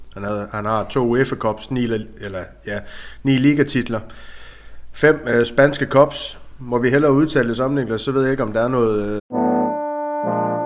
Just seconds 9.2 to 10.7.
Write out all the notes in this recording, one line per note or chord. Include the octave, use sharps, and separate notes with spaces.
A2 F#3 B3 D4
A#2 F3 G#3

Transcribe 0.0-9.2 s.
Han, havde, han har to UEFA Cups, ni, eller, ja, ni ligatitler, Fem øh, spanske cups. Må vi hellere udtale det som, Niklas, så ved jeg ikke, om der er noget